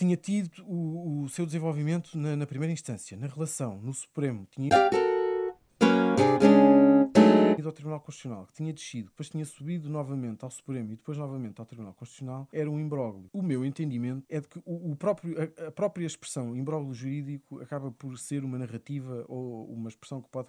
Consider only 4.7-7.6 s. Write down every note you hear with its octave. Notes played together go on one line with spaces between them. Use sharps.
G4 D5 D#5 F5 G5
F#4 A4 A#4
F#3 A#3 C#4 B4 C#5
C3 D4 G#4
C#3 G#3 C#4 D4
F#3 G#3 A3 B3 D4 D#4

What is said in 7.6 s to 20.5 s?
ido ao Tribunal Constitucional, que tinha descido, depois tinha subido novamente ao Supremo e depois novamente ao Tribunal Constitucional, era um imbróglio. O meu entendimento é de que o, próprio, a, própria expressão imbróglio jurídico acaba por ser uma narrativa ou uma expressão que pode